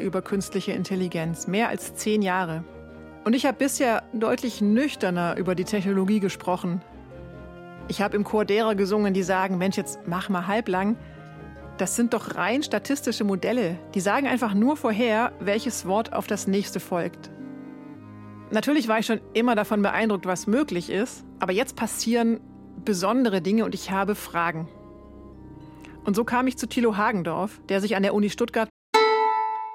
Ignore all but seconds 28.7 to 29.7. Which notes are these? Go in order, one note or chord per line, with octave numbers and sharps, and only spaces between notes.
A4 B5